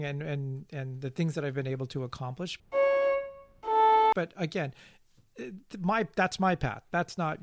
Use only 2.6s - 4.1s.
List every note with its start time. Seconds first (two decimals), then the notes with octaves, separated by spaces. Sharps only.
2.74 C#5
3.67 A4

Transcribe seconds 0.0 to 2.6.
and and and the things that I've been able to accomplish.